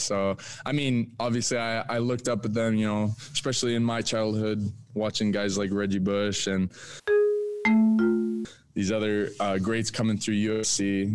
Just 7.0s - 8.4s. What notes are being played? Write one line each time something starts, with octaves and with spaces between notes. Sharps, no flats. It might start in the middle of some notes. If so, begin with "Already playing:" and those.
G#4
A3
F4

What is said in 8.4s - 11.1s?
these other uh, greats coming through USC.